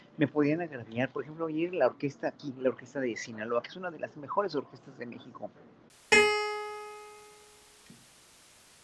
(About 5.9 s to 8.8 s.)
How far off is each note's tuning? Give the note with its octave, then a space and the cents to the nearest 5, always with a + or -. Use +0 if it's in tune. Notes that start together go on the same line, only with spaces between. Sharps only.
G#4 +20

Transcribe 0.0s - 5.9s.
me podían agraviar. Por ejemplo, oír la orquesta aquí, la orquesta de Sinaloa, que es una de las mejores orquestas de México.